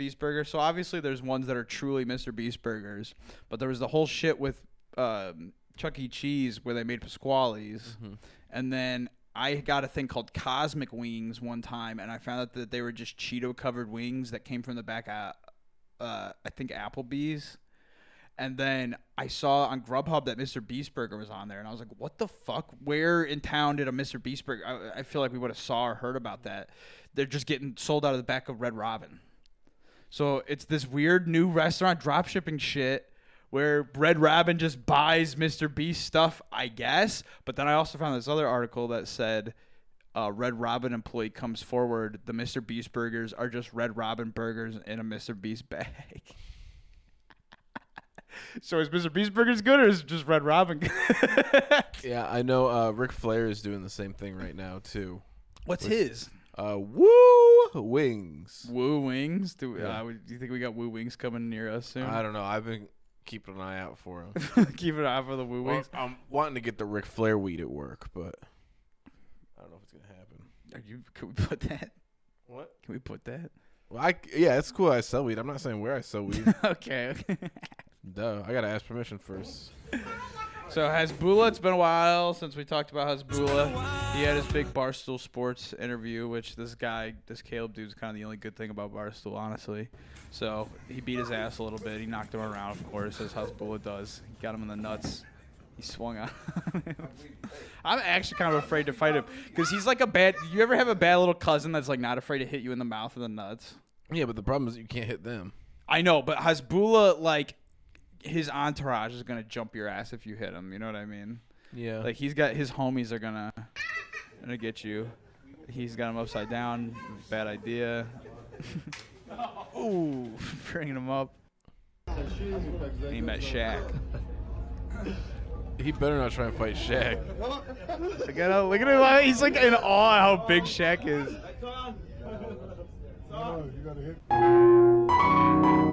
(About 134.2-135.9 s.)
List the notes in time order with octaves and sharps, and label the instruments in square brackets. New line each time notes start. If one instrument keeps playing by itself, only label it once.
[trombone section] B2 A#3 F4 [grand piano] G#5
[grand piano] B5
[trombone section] F#2 D#3 F#3 A#3 D#4 [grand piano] C#6
[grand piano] B5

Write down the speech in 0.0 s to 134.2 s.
Beast burger? So obviously there's ones that are truly Mr. Beast burgers, but there was the whole shit with um, Chuck E. Cheese where they made Pasqually's, and then I got a thing called Cosmic Wings one time, and I found out that they were just Cheeto covered wings that came from the back of uh, I think Applebee's. And then I saw on Grubhub that Mr. Beast Burger was on there, and I was like, "What the fuck? Where in town did a Mr. Beast Burger?" I, I feel like we would have saw or heard about that. They're just getting sold out of the back of Red Robin. So it's this weird new restaurant drop shipping shit where Red Robin just buys Mr. Beast stuff, I guess. But then I also found this other article that said a Red Robin employee comes forward. The Mr. Beast burgers are just Red Robin burgers in a Mr. Beast bag. so is Mr. Beast burgers good or is it just Red Robin good? Yeah, I know. Uh, Ric Flair is doing the same thing right now too. What's With, his? Uh, Woo Wings. Woo Wings? Do, Yeah. uh, do you think we got Woo Wings coming near us soon? I don't know. I've been keeping an eye out for him. Keep an eye out for the Woo Well, Wings. I'm wanting to get the Ric Flair weed at work, but I don't know if it's gonna happen. Are you? Can we put that? What? Can we put that? Well, I yeah, it's cool. I sell weed. I'm not saying where I sell weed. okay. Duh. I gotta ask permission first. So Hasbula, it's been a while since we talked about Hasbula. He had his big Barstool Sports interview, which this guy, this Caleb dude's kind of the only good thing about Barstool, honestly. So he beat his ass a little bit. He knocked him around, of course, as Hasbula does. He got him in the nuts. He swung on him. I'm actually kind of afraid to fight him because he's like a bad. You ever have a bad little cousin that's like not afraid to hit you in the mouth or the nuts? Yeah, but the problem is you can't hit them. I know, but Hasbula, like, his entourage is gonna jump your ass if you hit him. You know what I mean? Yeah. Like he's got his homies are gonna gonna get you. He's got him upside down. Bad idea. Ooh, bringing him up. And he met Shaq. He better not try and fight Shaq. Look at him. Look at him. He's like in awe how big Shaq is. you gotta hit